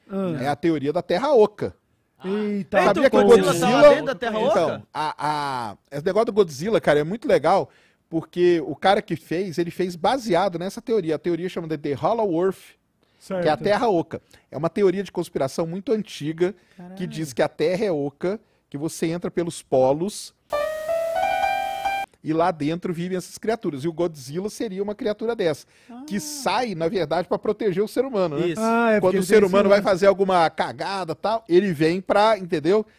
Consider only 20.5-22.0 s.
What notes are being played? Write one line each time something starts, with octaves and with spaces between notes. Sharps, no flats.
D5
D#5
E5
F#5
G5
F#5
G5
G5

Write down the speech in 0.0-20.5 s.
Ah. É a teoria da Terra Oca. Eita, Eita, Sabia o que o Godzilla Godzilla... dentro da Terra então, Oca? a, a... esse negócio do Godzilla, cara, é muito legal, porque o cara que fez, ele fez baseado nessa teoria. A teoria chama de The Hollow Earth, certo. que é a Terra Oca. É uma teoria de conspiração muito antiga que diz que a Terra é oca, que você entra pelos polos